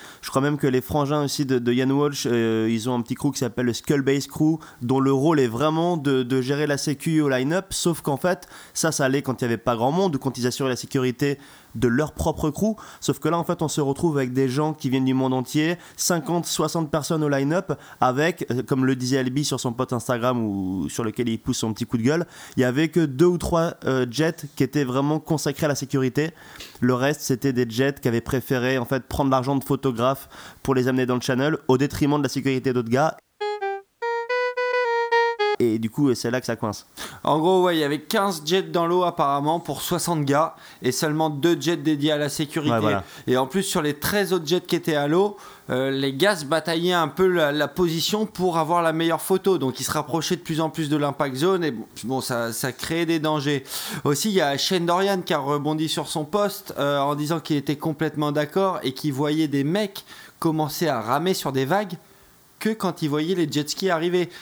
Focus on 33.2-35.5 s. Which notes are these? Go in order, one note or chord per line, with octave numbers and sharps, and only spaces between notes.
G#4
G4
A#4
B4
B4
B4
A#4
A#4
G#4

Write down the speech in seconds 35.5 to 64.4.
Et du coup, c'est là que ça coince. En gros, ouais, il y avait 15 jets dans l'eau apparemment pour 60 gars et seulement deux jets dédiés à la sécurité. Et en plus, sur les 13 autres jets qui étaient à l'eau, euh, les gars se bataillaient un peu la, position pour avoir la meilleure photo. Donc ils se rapprochaient de plus en plus de l'impact zone et bon, ça, ça créait des dangers. Aussi, il y a Shane Dorian qui a rebondi sur son poste euh, en disant qu'il était complètement d'accord et qu'il voyait des mecs commencer à ramer sur des vagues quand il voyait les jet skis arriver.